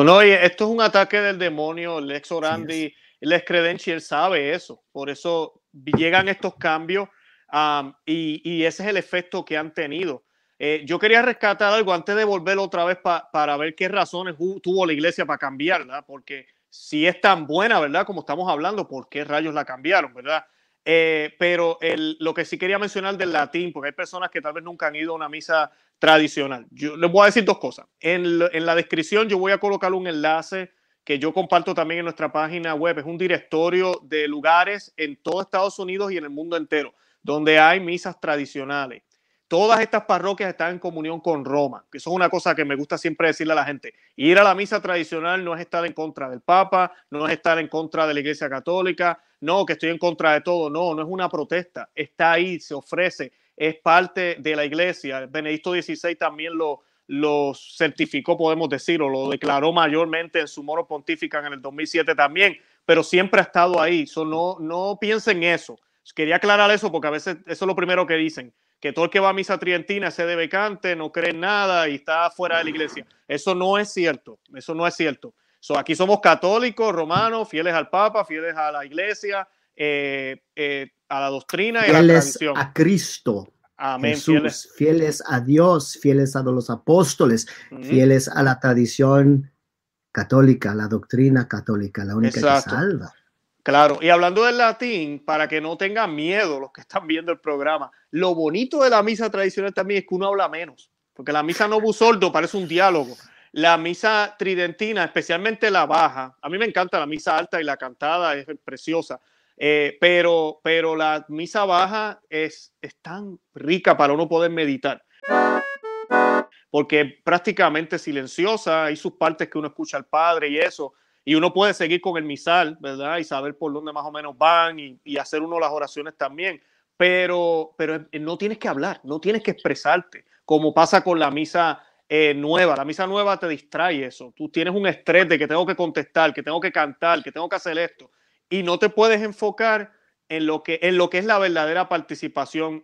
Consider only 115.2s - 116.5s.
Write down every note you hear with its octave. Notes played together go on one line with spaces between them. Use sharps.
C#5
G#3 B3 D4 F#4 D5
C#5
A4
G#3 B3 D4 F#4 B4